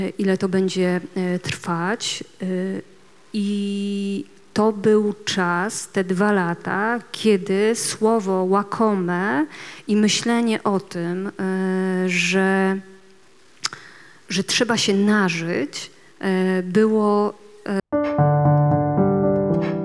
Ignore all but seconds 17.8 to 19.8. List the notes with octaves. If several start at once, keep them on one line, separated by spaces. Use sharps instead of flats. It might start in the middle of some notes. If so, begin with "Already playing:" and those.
D4
D3
D3
D3
G3
D4
E3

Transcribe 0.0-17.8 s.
ile to będzie e, trwać. I to był czas, te dwa lata, kiedy słowo łakome i myślenie o tym, że że trzeba się nażyć, było